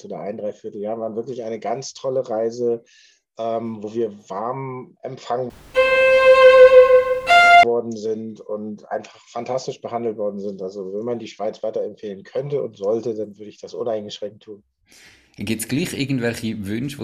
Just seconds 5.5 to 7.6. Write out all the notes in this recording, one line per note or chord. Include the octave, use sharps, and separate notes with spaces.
C5
F5